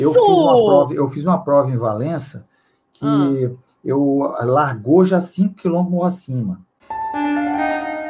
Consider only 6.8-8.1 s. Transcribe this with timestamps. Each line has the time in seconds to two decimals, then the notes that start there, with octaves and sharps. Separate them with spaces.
6.90 A5
7.14 D4 G#5
7.36 F5
7.47 F#5
7.54 G5
7.58 D#4 F#5
7.81 F5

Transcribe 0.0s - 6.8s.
Eu fiz uma prova, eu fiz uma prova em Valença que ah eu largou já 5 quilômetros acima.